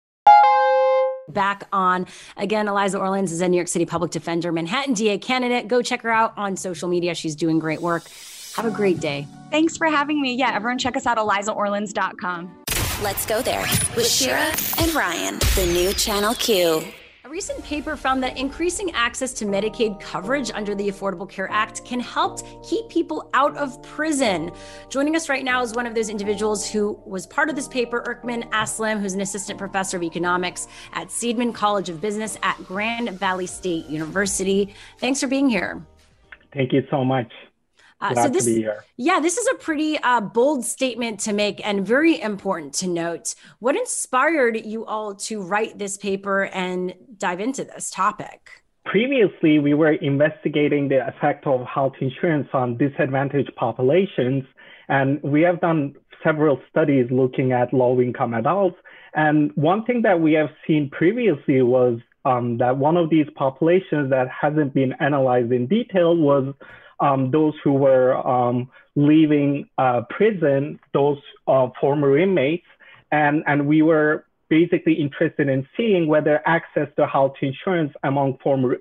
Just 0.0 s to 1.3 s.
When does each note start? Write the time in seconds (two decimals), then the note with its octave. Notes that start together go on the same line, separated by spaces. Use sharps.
0.27 F5 G#5
0.43 C5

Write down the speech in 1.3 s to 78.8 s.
back on. Again, Eliza Orlins is a New York City public defender, Manhattan DA candidate. Go check her out on social media. She's doing great work. Have a great day. Thanks for having me. Yeah, everyone check us out, elizaorlins.com. Let's go there with Shira and Ryan, the new Channel Q. A recent paper found that increasing access to Medicaid coverage under the Affordable Care Act can help keep people out of prison. Joining us right now is one of those individuals who was part of this paper, Erkmen Aslim, who's an assistant professor of economics at Seidman College of Business at Grand Valley State University. Thanks for being here. Thank you so much. Uh, so this, yeah, this is a pretty uh, bold statement to make and very important to note. What inspired you all to write this paper and dive into this topic? Previously, we were investigating the effect of health insurance on disadvantaged populations, and we have done several studies looking at low-income adults. And one thing that we have seen previously was um, that one of these populations that hasn't been analyzed in detail was um, those who were um, leaving uh, prison, those uh, former inmates, and, and we were basically interested in seeing whether access to health insurance among former